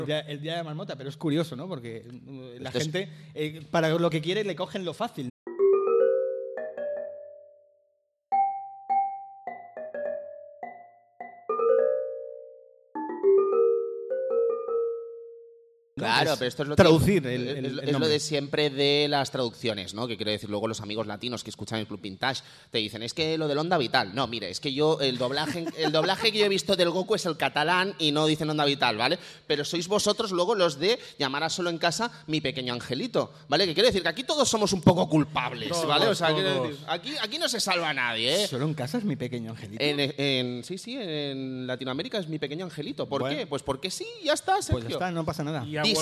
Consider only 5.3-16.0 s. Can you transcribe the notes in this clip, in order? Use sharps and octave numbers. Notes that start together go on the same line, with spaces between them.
F4
G4
A4
A#4
C5
D#5
D5
D#5
G5
G5
F5
D#5
D5
D#5
F5
F5
A4
A#4
C5
D5
D#4
F4
G4
A4
A#4
C5
A#4
A4
A#4